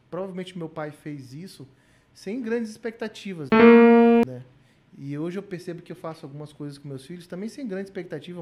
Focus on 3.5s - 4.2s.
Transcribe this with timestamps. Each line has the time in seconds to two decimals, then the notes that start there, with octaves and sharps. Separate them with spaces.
3.52 A3
3.60 A#3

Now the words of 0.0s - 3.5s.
provavelmente meu pai fez isso sem grandes expectativas,